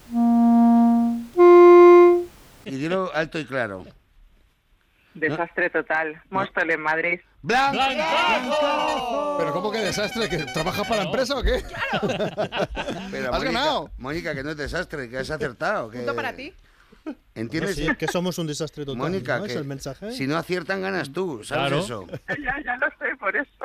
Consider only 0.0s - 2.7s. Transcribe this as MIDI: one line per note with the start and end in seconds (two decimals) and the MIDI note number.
0.09 1.25 58
1.37 2.21 65